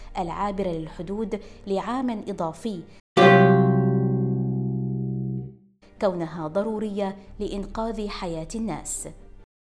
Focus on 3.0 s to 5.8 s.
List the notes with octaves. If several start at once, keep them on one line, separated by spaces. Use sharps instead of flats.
C2 F#3 F4 G4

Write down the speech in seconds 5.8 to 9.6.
كونها ضرورية لإنقاذ حياة الناس.